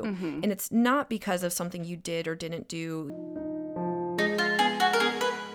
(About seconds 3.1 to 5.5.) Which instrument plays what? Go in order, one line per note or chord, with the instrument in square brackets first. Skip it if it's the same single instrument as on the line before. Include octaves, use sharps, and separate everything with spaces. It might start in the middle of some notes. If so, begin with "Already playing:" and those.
Already playing: [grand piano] F3 D#4
D#4
F3
[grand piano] G#3 [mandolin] D#4
[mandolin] F4
[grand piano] B3 [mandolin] G#4
[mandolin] F#4
A#4
[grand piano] B3 [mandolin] G#4
[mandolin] B4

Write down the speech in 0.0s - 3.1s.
Mm-hmm. And it's not because of something you did or didn't do.